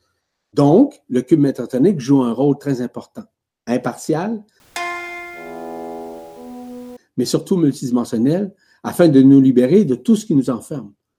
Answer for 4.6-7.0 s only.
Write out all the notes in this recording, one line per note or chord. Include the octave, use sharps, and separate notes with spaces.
F4
E2
B3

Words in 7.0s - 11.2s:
mais surtout multidimensionnel, afin de nous libérer de tout ce qui nous enferme,